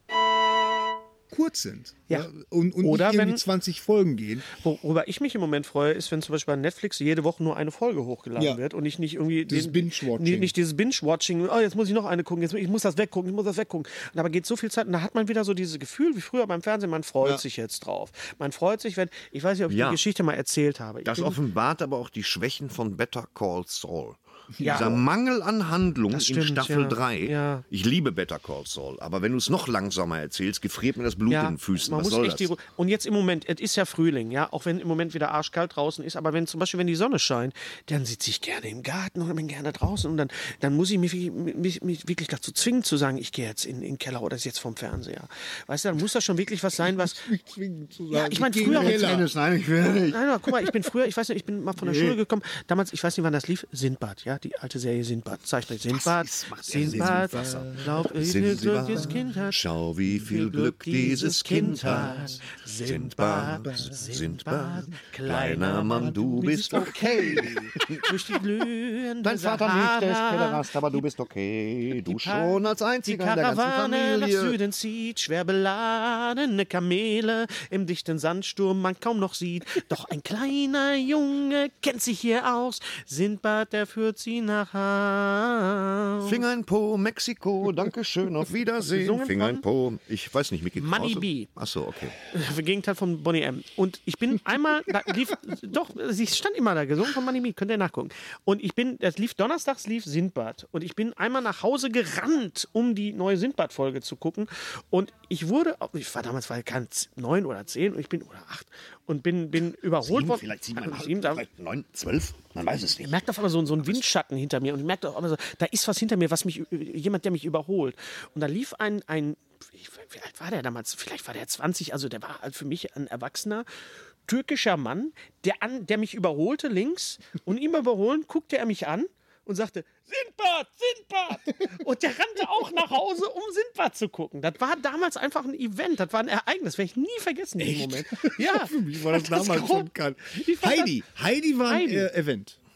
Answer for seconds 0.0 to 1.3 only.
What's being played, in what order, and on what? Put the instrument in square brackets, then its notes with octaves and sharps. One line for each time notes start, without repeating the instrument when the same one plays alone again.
[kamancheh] A3 B5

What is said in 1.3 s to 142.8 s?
kurz sind. Ja. Und, und Oder nicht irgendwie wenn- 20 Folgen gehen. Worüber ich mich im Moment freue, ist, wenn zum Beispiel bei Netflix jede Woche nur eine Folge hochgeladen Ja. wird und ich nicht irgendwie. Dieses Binge-Watching. Nicht, nicht dieses Binge-Watching, oh, jetzt muss ich noch eine gucken, jetzt, ich muss das weggucken, ich muss das weggucken. Und aber geht so viel Zeit und da hat man wieder so dieses Gefühl, wie früher beim Fernsehen, man freut Ja. sich jetzt drauf. Man freut sich, wenn, ich weiß nicht, ob ich Ja. die Geschichte mal erzählt habe. Ich Das bin- offenbart aber auch die Schwächen von Better Call Saul. Ja. Dieser Mangel an Handlung Das in stimmt, Staffel ja. 3. Ja. Ich liebe Better Call Saul, aber wenn du es noch langsamer erzählst, gefriert mir das Blut in den Füßen. man Was muss soll echt das? die und jetzt im Moment, es ist ja Frühling, ja, auch wenn im Moment wieder arschkalt draußen ist, aber wenn zum Beispiel, wenn die Sonne scheint, dann sitze ich gerne im Garten oder bin gerne draußen und dann, dann muss ich mich, mich, mich wirklich dazu zwingen zu sagen, ich gehe jetzt in, in den Keller oder jetzt vom Fernseher. Weißt du, dann muss das schon wirklich was sein, was. Ja, ich meine, früher. Dennis, nein, ich will nicht. Nein, nein, guck mal, ich bin früher, ich weiß nicht, ich bin mal von der Schule gekommen. Damals, ich weiß nicht, wann das lief. Sindbad, ja, die alte Serie Sindbad. Zeichnung Sindbad. Sindbad. Glaub, wie viel Glück dieses Kind hat. Schau, wie viel Glück dieses Kind hat. Sindbad, Sindbad, kleiner Mann, du bist okay. Durch die glühende Dein Vater nicht, der ist. Pederast, aber du bist okay. Du schon als einziger in der ganzen Karawane nach Familie. Süden zieht, schwer beladene Kamele im dichten Sandsturm man kaum noch sieht. Doch ein kleiner Junge kennt sich hier aus. Sindbad, der führt sie nach Haus. Finger in Po, Mexiko, danke schön, auf Wiedersehen. Finger in Po, ich weiß nicht, Mickey Money? B. Achso, okay. Im Gegenteil von Bonnie M. Und ich bin einmal, da lief, doch, sie stand immer da, gesungen von Money Me, könnt ihr nachgucken. Und ich bin, das lief donnerstags, lief Sindbad. Und ich bin einmal nach Hause gerannt, um die neue Sindbad-Folge zu gucken. Und ich wurde, ich war damals, war ich kein neun oder zehn, und ich bin, oder acht, und bin, bin überholt worden. Vielleicht Sieben, siebeneinhalb, da- vielleicht neun, zwölf, man weiß es ich nicht. merkte auf einmal so, so einen Windschatten hinter mir und ich merkte auf einmal so, da ist was hinter mir, was mich, jemand, der mich überholt. Und da lief ein, ein ich, wie alt war der damals? Vielleicht war der 20, also der war halt für mich ein erwachsener türkischer Mann, der, an, der mich überholte links und ihm überholen, guckte er mich an und sagte, Sindbad, Sindbad! Und der rannte auch nach Hause, um Sindbad zu gucken. Das war damals einfach ein Event, das war ein Ereignis, werde ich nie vergessen in dem Moment. Ja, Für mich war das Das damals schon kalt. Ich fand Heidi. Heidi war ein Heidi. äh, Event.